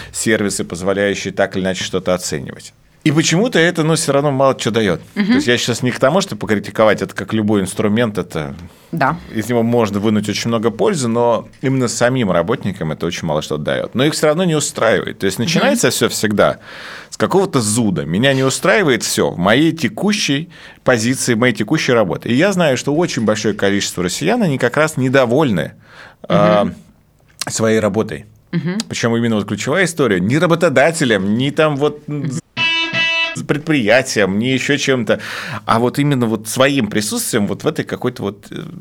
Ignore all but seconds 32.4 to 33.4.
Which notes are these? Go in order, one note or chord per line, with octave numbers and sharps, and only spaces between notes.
E4
E4